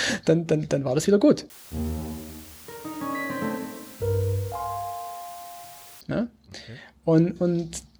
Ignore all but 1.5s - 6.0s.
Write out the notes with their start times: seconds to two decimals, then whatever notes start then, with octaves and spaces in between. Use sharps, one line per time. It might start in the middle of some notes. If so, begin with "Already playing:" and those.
1.74 D#2
2.68 A#4
2.84 D#4
3.01 C#4
3.14 B6
3.29 C4
3.41 A3
4.00 B1 G2 A#4 B4
4.52 F5 G#5 C6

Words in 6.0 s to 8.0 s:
Ne? Okay. Und, und